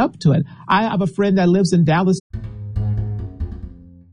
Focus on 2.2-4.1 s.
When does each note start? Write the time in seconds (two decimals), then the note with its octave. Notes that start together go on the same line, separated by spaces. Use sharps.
2.33 A2
2.44 G#2
2.76 G#2
2.97 G#2
3.19 F#2
3.40 F2
3.52 F#2
3.63 F2